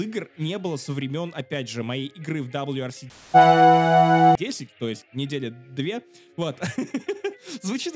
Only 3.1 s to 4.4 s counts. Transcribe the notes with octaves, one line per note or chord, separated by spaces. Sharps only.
E3 F#5